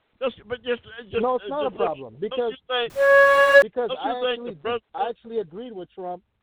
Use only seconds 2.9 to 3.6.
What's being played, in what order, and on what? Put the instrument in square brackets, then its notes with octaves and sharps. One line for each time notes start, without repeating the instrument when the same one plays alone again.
[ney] C#5